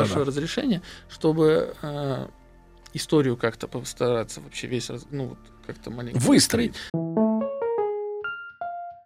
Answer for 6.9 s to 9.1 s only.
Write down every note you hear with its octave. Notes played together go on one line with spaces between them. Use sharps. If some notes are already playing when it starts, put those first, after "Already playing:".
E3
A3
C#5
A#4
G#4
F6
F5